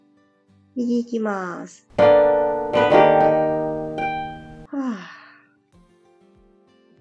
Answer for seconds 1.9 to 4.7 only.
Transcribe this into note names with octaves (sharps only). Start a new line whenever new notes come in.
D3 A#3 B3 D4
D3 B3 B4
D3 D#3 A#3 G4
D#4
G5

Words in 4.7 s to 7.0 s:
はぁ、は